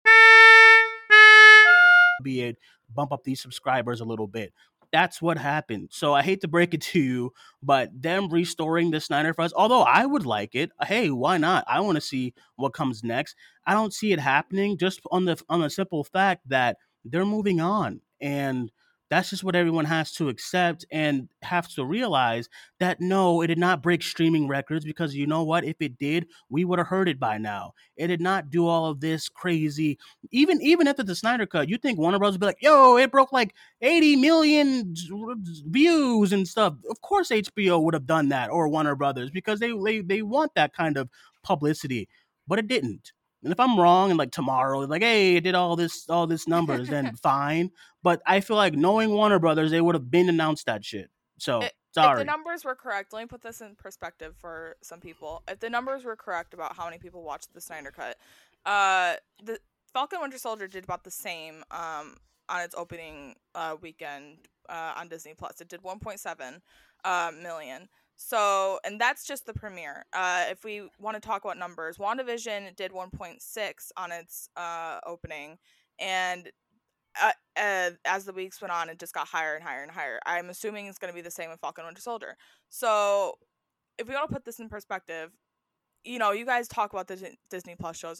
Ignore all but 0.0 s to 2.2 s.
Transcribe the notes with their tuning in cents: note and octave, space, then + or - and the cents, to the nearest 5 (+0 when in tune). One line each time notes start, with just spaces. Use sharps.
A4 +35
A4 -35
F5 +30